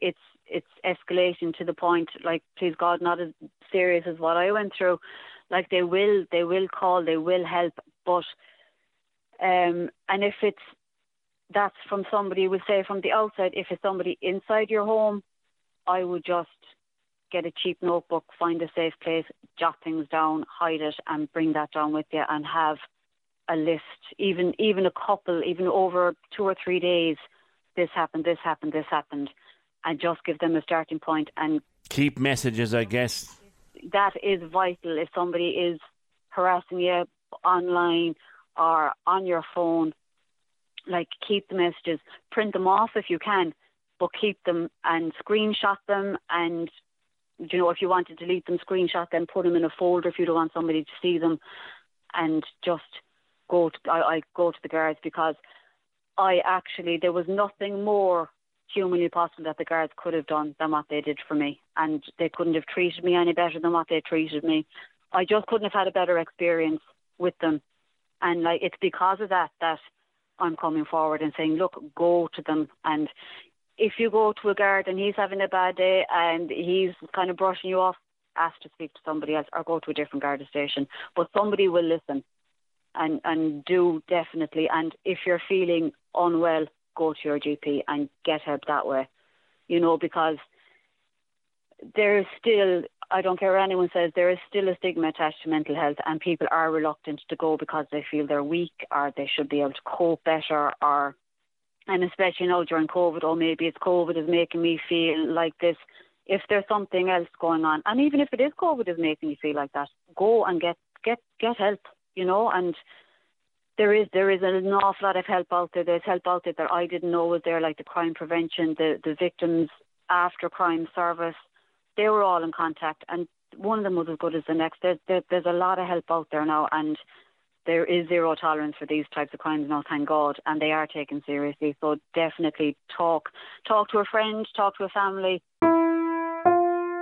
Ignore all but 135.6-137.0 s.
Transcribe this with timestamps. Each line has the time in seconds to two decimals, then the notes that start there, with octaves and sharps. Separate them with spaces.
135.62 E4
136.45 F4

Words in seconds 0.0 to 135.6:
it's it's escalating to the point, like, please God, not as serious as what I went through, like they will, they will call, they will help. But, um, and if it's that's from somebody, we say from the outside, if it's somebody inside your home, I would just get a cheap notebook, find a safe place, jot things down, hide it, and bring that down with you, and have a list, even even a couple, even over two or three days. This happened, this happened, this happened, and just give them a starting. And Keep messages, I guess. That is vital. If somebody is harassing you online or on your phone, like keep the messages, print them off if you can, but keep them and screenshot them. And you know, if you want to delete them, screenshot them, put them in a folder if you don't want somebody to see them, and just go. To, I, I go to the guards because I actually there was nothing more humanly possible that the guards could have done than what they did for me, and they couldn't have treated me any better than what they treated me. I just couldn't have had a better experience with them, and like it's because of that that I'm coming forward and saying, look, go to them, and if you go to a guard and he's having a bad day and he's kind of brushing you off, ask to speak to somebody else or go to a different guard station. But somebody will listen and, and do definitely. And if you're feeling unwell, go to your GP and get help that way. You know, because there's still, I don't care what anyone says, there is still a stigma attached to mental health, and people are reluctant to go because they feel they're weak or they should be able to cope better, or and especially now during COVID, or maybe it's COVID is making me feel like this. If there's something else going on, and even if it is COVID is making you feel like that, go and get get get help, you know, and there is there is an awful lot of help out there. There's help out there that I didn't know was there, like the crime prevention, the the victims after crime service. They were all in contact, and one of them was as good as the next. There's there, there's a lot of help out there now, and there is zero tolerance for these types of crimes now. Thank God, and they are taken seriously. So definitely talk talk to a friend, talk to a family,